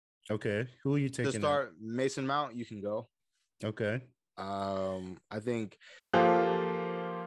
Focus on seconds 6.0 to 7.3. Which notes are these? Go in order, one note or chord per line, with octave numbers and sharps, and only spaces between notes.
F3 A#3 F4 G4 A4 C5